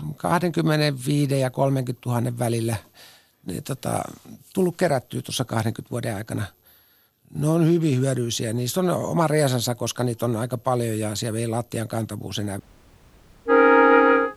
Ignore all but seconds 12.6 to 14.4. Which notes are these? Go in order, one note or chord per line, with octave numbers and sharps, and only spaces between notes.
C4 C#4 D#4 G#4 A#4